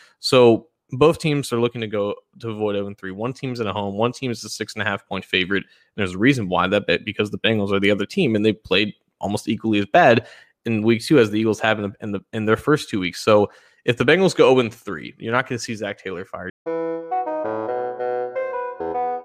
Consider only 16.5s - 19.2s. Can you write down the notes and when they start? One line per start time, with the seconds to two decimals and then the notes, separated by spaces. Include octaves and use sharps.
16.66 E3
17.11 F#4
17.26 D#4
17.44 A2
17.68 B2
17.99 B2
18.36 C5
18.53 B4
18.80 E2
18.94 B3